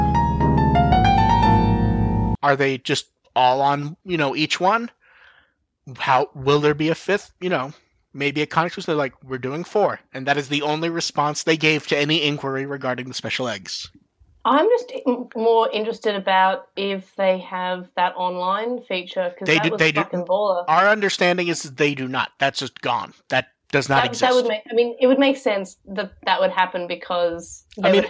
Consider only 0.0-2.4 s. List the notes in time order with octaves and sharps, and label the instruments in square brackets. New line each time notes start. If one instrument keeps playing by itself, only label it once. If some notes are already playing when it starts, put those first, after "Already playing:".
Already playing: [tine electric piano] D2 C3 E3 G#3 [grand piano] G#5
[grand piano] A#5
[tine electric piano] D2 C3 E3 G#3 [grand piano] A#5
[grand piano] A5
F5
[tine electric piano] A1 G#2 F3 A#3 [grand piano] F#5
[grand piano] G5
A5
A#5
[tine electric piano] A1 G#2 F3 A#3 [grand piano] A5